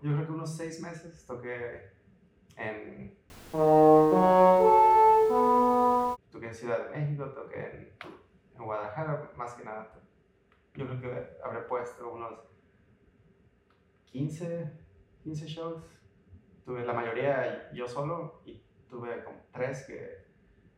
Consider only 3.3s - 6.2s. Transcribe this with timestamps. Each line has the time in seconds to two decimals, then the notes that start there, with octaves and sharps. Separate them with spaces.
3.54 D#3
4.12 F#3
4.61 A4
5.31 B3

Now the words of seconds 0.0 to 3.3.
yo creo que unos seis meses toqué en,